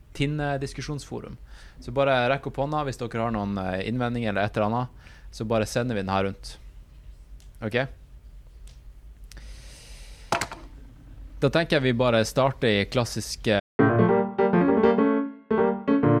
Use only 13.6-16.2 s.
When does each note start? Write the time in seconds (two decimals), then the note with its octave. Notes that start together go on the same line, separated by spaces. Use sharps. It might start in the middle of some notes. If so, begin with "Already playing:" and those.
13.79 A2 C#3
13.89 A#2
13.99 F3 A3
14.09 G3 A#3
14.38 G3 A#3
14.53 F3 A3
14.61 C#4
14.68 G3 A#3
14.77 A3
14.83 G3 A#3
14.98 A3 C#4
15.51 A3
15.58 G3 A#3
15.88 A3 C#4
16.03 A#2 D3